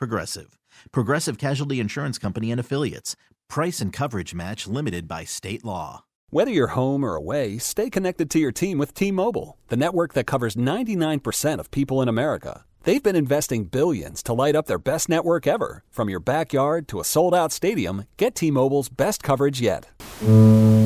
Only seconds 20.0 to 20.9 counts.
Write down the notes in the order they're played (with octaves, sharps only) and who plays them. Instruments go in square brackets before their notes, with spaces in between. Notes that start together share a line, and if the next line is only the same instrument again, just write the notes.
[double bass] A2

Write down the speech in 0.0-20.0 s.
Progressive. Progressive Casualty Insurance Company and Affiliates. Price and coverage match limited by state law. Whether you're home or away, stay connected to your team with T Mobile, the network that covers 99% of people in America. They've been investing billions to light up their best network ever. From your backyard to a sold out stadium, get T Mobile's best coverage yet.